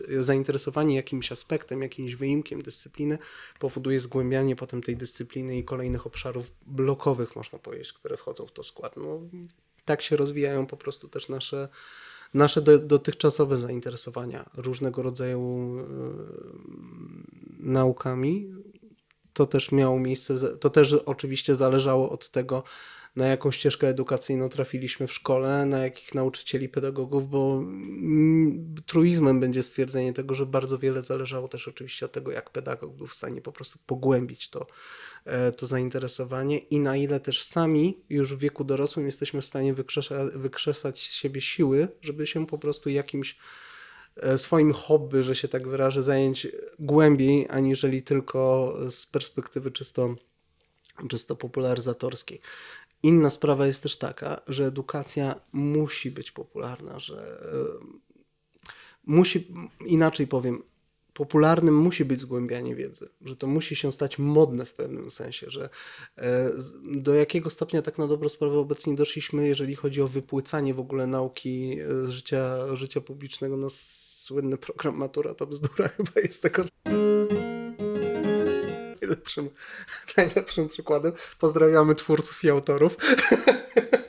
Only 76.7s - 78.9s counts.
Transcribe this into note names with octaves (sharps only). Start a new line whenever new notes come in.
D#4
G#3 C#4
G#3
A#3
G#3
C#4
A#3
D#4
G#3 C#4
D#4
C#4 F#4
C#4
A#3